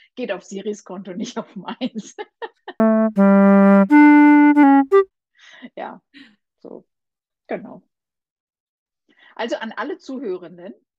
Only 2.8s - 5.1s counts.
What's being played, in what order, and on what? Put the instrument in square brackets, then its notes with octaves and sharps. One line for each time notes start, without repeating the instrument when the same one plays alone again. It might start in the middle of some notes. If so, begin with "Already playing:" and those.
Already playing: [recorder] A3
G3
D4
D4
C#4
G4